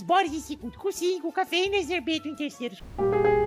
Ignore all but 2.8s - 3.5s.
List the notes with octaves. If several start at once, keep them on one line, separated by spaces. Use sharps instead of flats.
A#2 G3 G4
G#4
G#4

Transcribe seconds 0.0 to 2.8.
Boris em segundo com 5, Cafeína e Zerbeto em terceiros